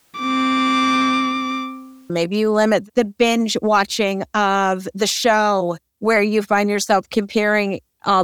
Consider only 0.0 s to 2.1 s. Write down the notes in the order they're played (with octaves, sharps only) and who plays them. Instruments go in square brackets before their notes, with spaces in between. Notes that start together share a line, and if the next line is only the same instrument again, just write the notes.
[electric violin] C4 D6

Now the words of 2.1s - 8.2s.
Maybe you limit the binge watching of the show where you find yourself comparing all